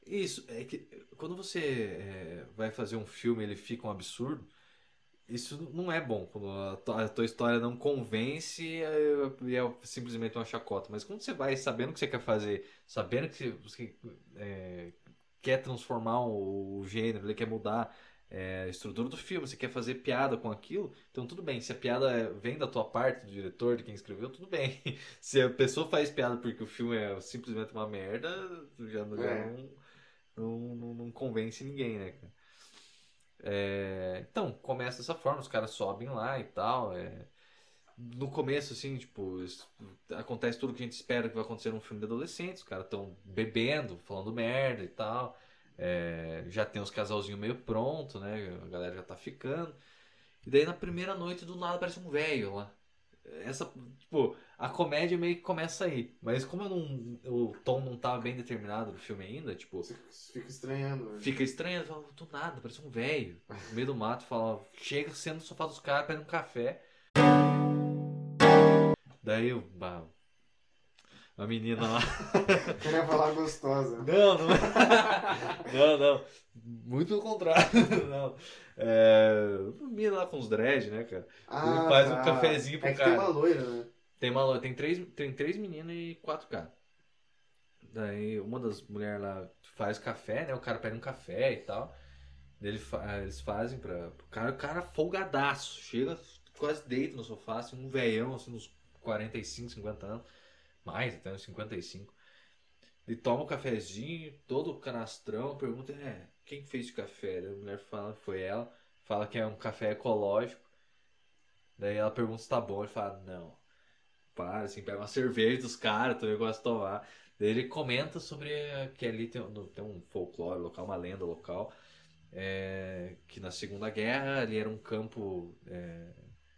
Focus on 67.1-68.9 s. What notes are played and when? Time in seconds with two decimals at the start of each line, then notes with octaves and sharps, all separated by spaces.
67.16 D3 F#3 B3 D4
68.40 D#3 G3 A#3 C#4 F#4